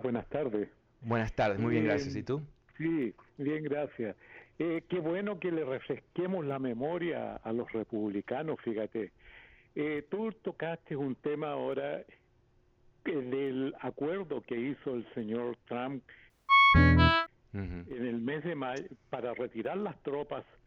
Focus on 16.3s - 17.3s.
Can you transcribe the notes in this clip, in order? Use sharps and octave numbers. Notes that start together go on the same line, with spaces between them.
C#6
E2 B2 C#4 D4
E4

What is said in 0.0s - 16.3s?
Buenas tardes. Buenas tardes, muy bien, gracias. ¿Y tú? Sí, bien, gracias. Eh, qué bueno que le refresquemos la memoria a los republicanos, fíjate. Eh, tú tocaste un tema ahora del acuerdo que hizo el señor Trump